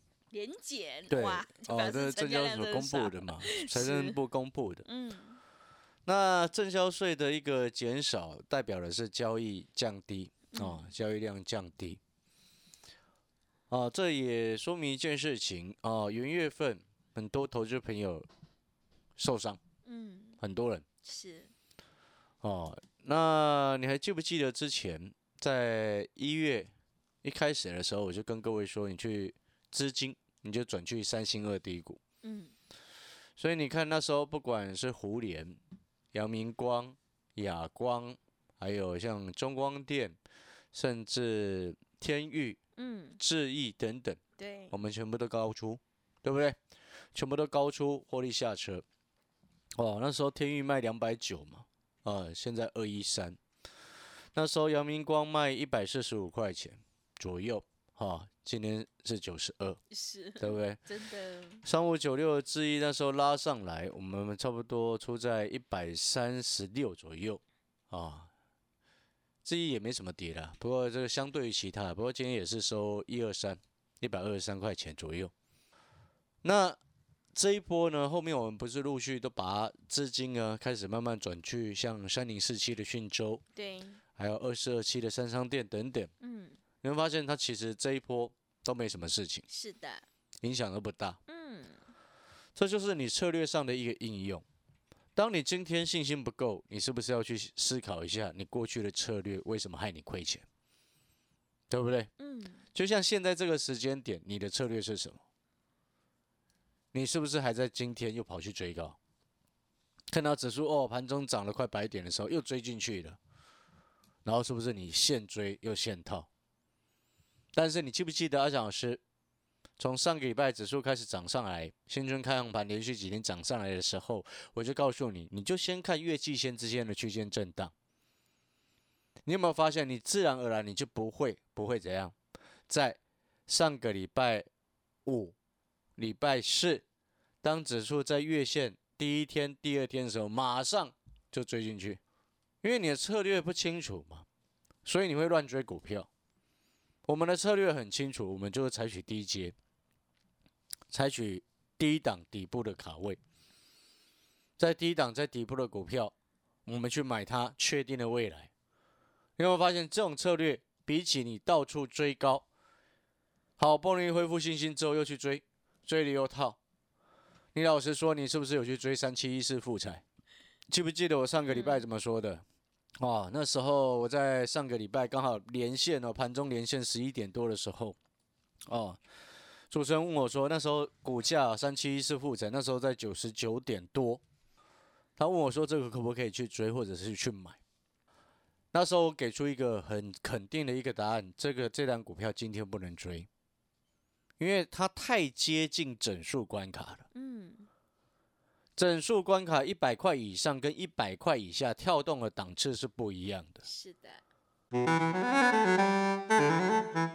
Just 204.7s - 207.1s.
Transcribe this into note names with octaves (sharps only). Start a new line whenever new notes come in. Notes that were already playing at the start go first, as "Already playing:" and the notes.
B2
E3
E3
F#3
B3
C#4
B3
A3
F#3
G3
A3
D3
E3
F#3
A3
E3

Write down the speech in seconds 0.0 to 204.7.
年检对，哇，哦，这是证交所公布的嘛，财政部公布的。嗯那正销税的一个减少，代表的是交易降低啊，交易量降低。啊，这也说明一件事情啊，元月份很多投资朋友受伤，嗯，很多人。是。哦。那你还记不记得之前在一月一开始的时候，我就跟各位说，你去资金你就转去三星二低股，嗯。所以你看那时候不管是胡联、阳明光、亚光，还有像中光电，甚至天域、嗯，智毅等等，对我，们全部都高出，对不对？全部都高出，获利下车。哦，那时候天域卖两百九嘛，啊，现在二一三。那时候阳明光卖一百四十五块钱左右，哈、今天是九十二，是对不对？真的，三五九六的智毅那时候拉上来，我们差不多出在一百三十六左右啊。智毅也没什么跌啦，不过这个相对于其他，不过今天也是收一二三，一百二十三块钱左右。那这一波呢，后面我们不是陆续都把资金呢开始慢慢转去像三零四七的讯州，对，还有二四二七的三商店等等，嗯，你会发现它其实这一波都没什么事情，是的，影响都不大。嗯，这就是你策略上的一个应用。当你今天信心不够，你是不是要去思考一下，你过去的策略为什么害你亏钱？对不对？嗯，就像现在这个时间点，你的策略是什么？你是不是还在今天又跑去追高？看到指数哦，盘中涨了快百点的时候，又追进去了，然后是不是你现追又现套？但是你记不记得阿蒋老师从上个礼拜指数开始涨上来，新春开红盘连续几天涨上来的时候，我就告诉你，你就先看月季线之间的区间震荡。你有没有发现，你自然而然你就不会不会怎样，在上个礼拜五、礼拜四，当指数在月线第一天、第二天的时候，马上就追进去，因为你的策略不清楚嘛，所以你会乱追股票。我们的策略很清楚，我们就是采取低阶，采取低档底部的卡位，在低档在底部的股票，我们去买它，确定的未来。你有没有发现，这种策略比起你到处追高，好不容易恢复信心之后又去追，追了又套。你老实说，你是不是有去追三七一四复彩？记不记得我上个礼拜怎么说的？哦，那时候我在上个礼拜刚好连线哦，盘中连线十一点多的时候，哦，主持人问我说，那时候股价三七一四富彩那时候在九十九点多，他问我说这个可不可以去追或者是去买？那时候我给出一个很肯定的一个答案，这个这档股票今天不能追，因为它太接近整数关卡了。嗯，整数关卡一百块以上跟一百块以下跳动的档次是不一样的。是的，